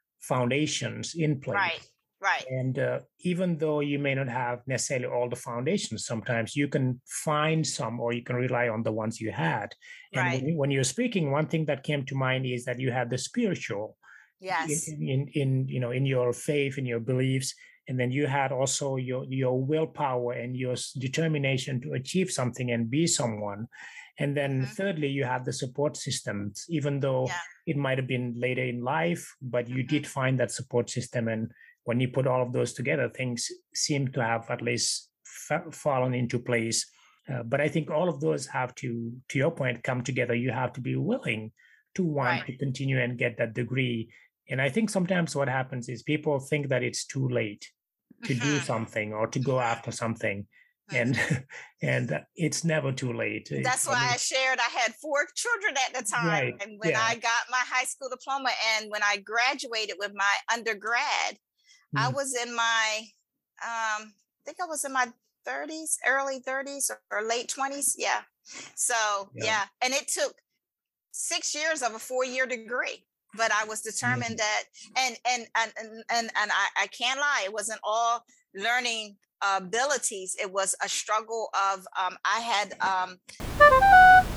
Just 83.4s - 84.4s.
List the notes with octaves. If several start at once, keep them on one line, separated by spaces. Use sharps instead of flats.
D5
C5
G5
F#5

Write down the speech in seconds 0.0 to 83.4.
foundations in place. Right. Right. And uh, even though you may not have necessarily all the foundations, sometimes you can find some or you can rely on the ones you had. And right. when, when, you're speaking, one thing that came to mind is that you have the spiritual. Yes. In, in, in, you know in your faith in your beliefs and then you had also your your willpower and your determination to achieve something and be someone and then mm-hmm. thirdly you have the support systems even though yeah. it might have been later in life but you mm-hmm. did find that support system and when you put all of those together things seem to have at least fa- fallen into place uh, but i think all of those have to to your point come together you have to be willing to want right. to continue and get that degree and I think sometimes what happens is people think that it's too late to do mm-hmm. something or to go after something. And and it's never too late. That's why I, mean, I, shared. I had four children at the time, right, and when yeah. I got my high school diploma, and when I graduated with my undergrad, mm. I was in my, um, I think I was in my 30s, early 30s or, or late 20s. Yeah. So yeah. yeah, and it took six years of a four year degree but I was determined mm-hmm. that, and and and and and, and I, I can't lie, it wasn't all learning abilities. It was a struggle of um, I had um,